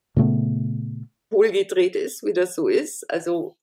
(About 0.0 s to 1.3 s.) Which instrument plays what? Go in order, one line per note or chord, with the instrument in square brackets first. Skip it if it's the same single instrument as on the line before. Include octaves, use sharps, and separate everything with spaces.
[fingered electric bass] A#2 C#3 A3 B3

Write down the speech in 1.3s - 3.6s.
hohlgedreht ist, wie das so ist. Also